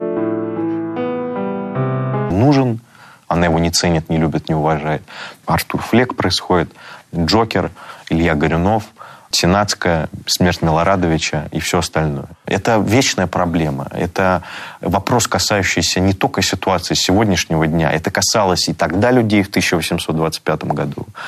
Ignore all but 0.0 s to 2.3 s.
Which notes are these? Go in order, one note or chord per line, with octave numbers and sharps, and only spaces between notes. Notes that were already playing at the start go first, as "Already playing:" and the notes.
Already playing: F3 A3 D4
A2
E3
B3
G3
C3
G#3